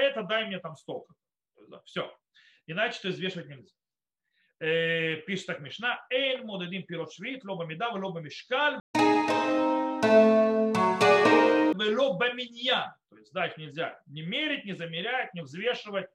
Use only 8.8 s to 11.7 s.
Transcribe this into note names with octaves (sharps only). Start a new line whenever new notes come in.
D#4 G#4
C4 D#4
A3
F#3
F#4 G#4 D5
D#4 A#4 C5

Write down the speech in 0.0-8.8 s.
это дай мне там столько. Все. Иначе то взвешивать нельзя. Э, пишет так Мишна, Эль модадим пирот швид, лоба меда, лоба мешкаль,